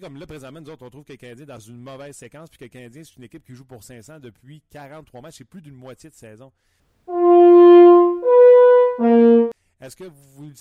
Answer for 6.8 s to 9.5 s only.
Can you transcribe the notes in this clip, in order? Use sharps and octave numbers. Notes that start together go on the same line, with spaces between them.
F4
B4
A#3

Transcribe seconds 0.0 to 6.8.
comme là, présentement, nous autres, on trouve que le Canadien est dans une mauvaise séquence, puis que le Canadien, c'est une équipe qui joue pour 500 depuis 43 matchs, c'est plus d'une moitié de saison.